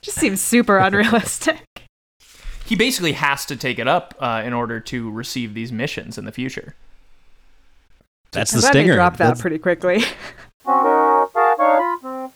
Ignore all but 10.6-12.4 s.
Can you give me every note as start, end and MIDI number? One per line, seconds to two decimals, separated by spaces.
10.67 10.84 60
10.67 10.84 61
10.67 10.84 66
10.84 11.23 61
10.84 11.23 63
10.84 11.23 66
10.84 11.23 70
11.36 11.53 66
11.36 11.53 68
11.36 11.53 70
11.36 11.53 77
11.36 11.53 81
11.59 11.78 62
11.59 11.78 63
11.59 11.78 73
11.59 11.78 77
11.59 11.78 85
11.79 11.94 65
11.79 11.94 83
12.03 12.25 60